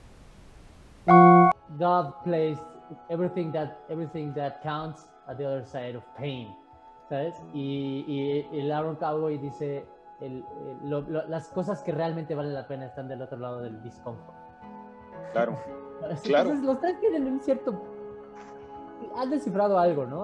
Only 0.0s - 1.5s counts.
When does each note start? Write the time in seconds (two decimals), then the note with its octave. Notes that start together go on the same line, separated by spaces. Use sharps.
1.08 F3 F5 F#5 C#6